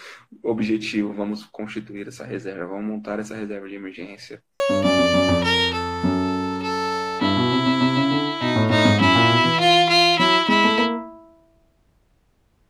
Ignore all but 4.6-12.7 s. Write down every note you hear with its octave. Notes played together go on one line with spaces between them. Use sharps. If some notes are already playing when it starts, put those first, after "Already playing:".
Already playing: C#5
G2
F#2 D5
F2
F#2
F2
A#4
A4
F#2
A4
G2 E4
B2
C3
C3
C3
C#3
D3
B2 D#4
A2
A2 D#4
G#2
F#2 E4
A#2
B2
E3
F4
F4
F#3 E4
G#3 E4
A3
A#3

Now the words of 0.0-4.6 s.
objetivo, vamos constituir essa reserva, vamos montar essa reserva de emergência,